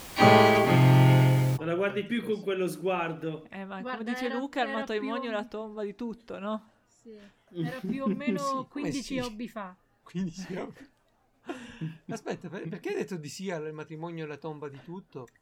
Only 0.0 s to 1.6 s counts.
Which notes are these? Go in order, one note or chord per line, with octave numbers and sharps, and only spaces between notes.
A2 G#3 G4
G#2 C3 F3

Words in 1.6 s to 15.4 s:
Non la guardi più con quello sguardo. Eh, ma Guarda, come dice era- Luca, il matrimonio più- è la tomba di tutto, no? Sì. Era più o meno Sì, come 15 sì. hobby fa. 15 anni. Aspetta, per- perché hai detto di sì al matrimonio e alla tomba di tutto?